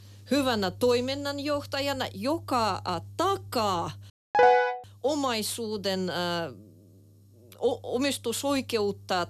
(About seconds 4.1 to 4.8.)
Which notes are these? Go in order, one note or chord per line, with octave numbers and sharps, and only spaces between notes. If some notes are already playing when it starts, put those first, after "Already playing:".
B4 F#5 G#5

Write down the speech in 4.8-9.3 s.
omaisuuden äh, omistusoikeutta